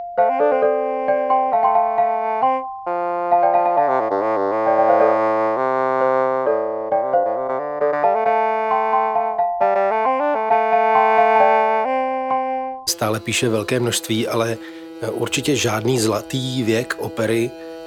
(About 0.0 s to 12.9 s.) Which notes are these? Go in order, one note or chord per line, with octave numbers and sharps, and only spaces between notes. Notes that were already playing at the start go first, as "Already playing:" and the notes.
Already playing: F5
A3 C5 F5
C4
D4 A4 D5
C4 C5
C4 A4 D5
D5 G5
G5 C6
A3 F5 A5
G5 C6
F5 A5
F5 A5
C4 G5 C6
F3
F5 A5
D5 G5
F5 A5
F5 A5
D3 F5 A5
C3
A2
G2
A2
G2
A2
D5 G5
D5 G5
C5 F5
A4 D5
C3
C5
A2 A4 D5
A2 D5 G5
C3
G2 C5 F5
A2
C3
C3
D3
D3 A4 D5
D3
G3 F5 A5
A3
A3 F5 A5
G5 C6
G5 C6
F5 A5
F5 A5
G3 F5 A5
G3
A3
C4 G5 C6
D4
A3
A3 F5 A5
F5 A5
G5 C6
F5 A5
A5
D5 G5
C4
G5 C6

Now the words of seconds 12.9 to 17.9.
stále píše velké množství, ale určitě žádný zlatý věk opery